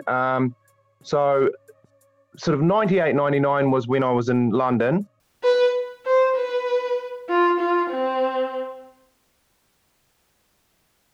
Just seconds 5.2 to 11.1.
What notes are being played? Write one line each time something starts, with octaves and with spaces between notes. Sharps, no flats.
B4
C5
B4
F4
F4
C4